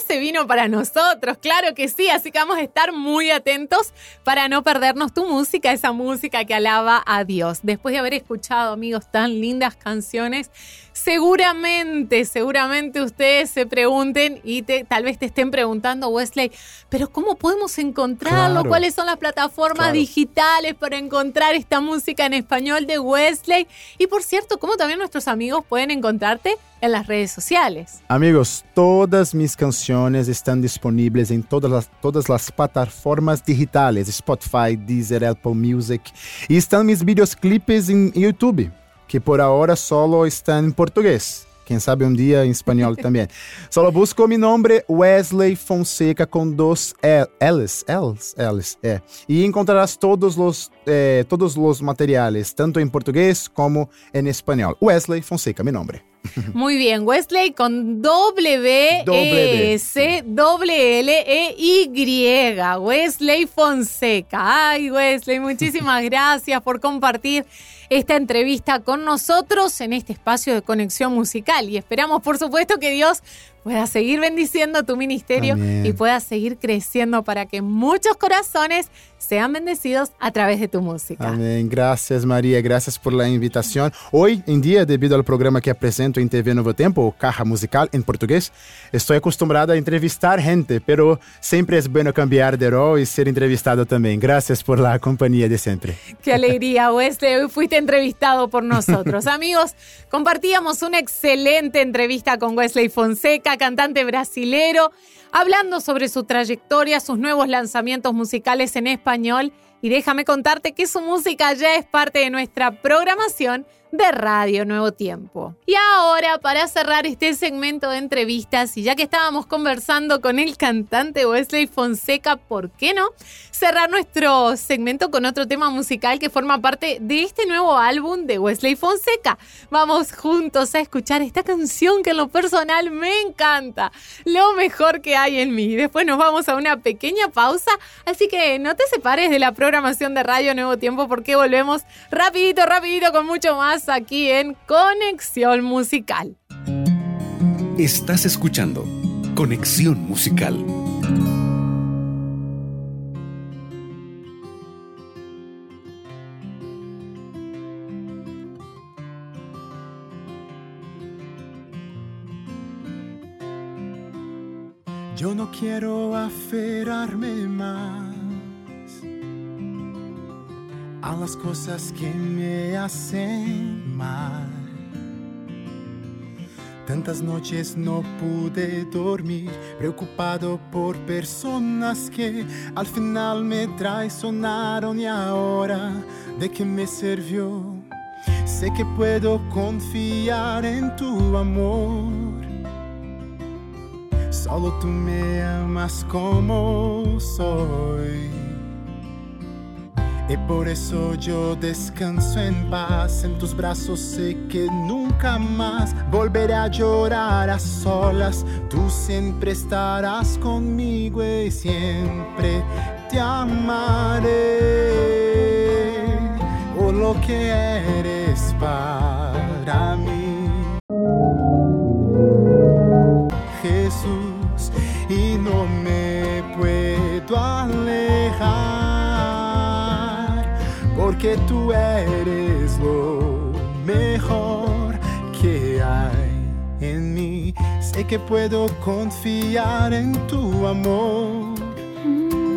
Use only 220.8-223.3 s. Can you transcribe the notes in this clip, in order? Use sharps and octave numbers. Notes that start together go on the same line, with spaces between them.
G#3 D#5
D2 F5
F2 F#5
D3 F5
F#3 D5
F2
A#2
G#3
A#4
A#2 B4
G#3 A#4
D2 B4
D3 D#5
G#3 D#5
D2 F#5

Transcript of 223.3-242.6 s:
Jesús. Y no me puedo alejar porque tú eres lo mejor que hay en mí. Sé que puedo confiar en tu amor.